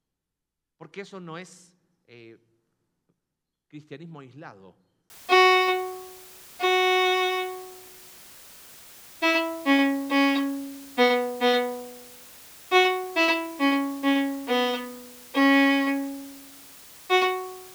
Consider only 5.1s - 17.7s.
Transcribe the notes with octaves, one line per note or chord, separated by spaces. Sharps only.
F#4
F#4
E4
C#4
C#4
B3
B3
F#4
E4
C#4
C#4
B3
C#4
F#4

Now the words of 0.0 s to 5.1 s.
Porque eso no es eh, cristianismo aislado.